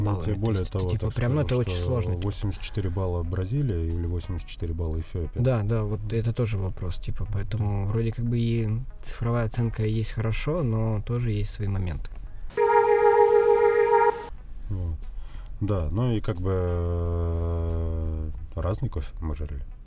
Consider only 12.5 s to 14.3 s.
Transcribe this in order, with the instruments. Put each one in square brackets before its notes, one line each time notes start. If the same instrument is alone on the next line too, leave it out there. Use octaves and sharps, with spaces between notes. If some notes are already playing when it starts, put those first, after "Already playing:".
[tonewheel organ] G#4 A#4